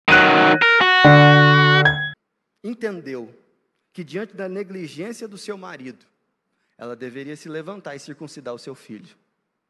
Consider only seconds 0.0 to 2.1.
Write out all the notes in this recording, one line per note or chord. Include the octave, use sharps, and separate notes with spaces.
D#3 F#3 F#6 D#7
A#4
F#4
D3
G#6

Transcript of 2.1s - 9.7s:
entendeu que diante da negligência do seu marido, ela deveria se levantar e circuncidar o seu filho.